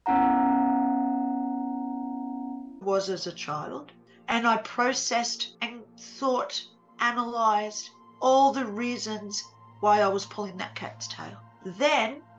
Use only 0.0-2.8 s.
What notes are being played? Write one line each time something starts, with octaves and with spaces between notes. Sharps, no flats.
B3 C#4 E4 F#5 A#5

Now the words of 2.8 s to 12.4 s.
was as a child. And I processed and thought, analyzed all the reasons why I was pulling that cat's tail. Then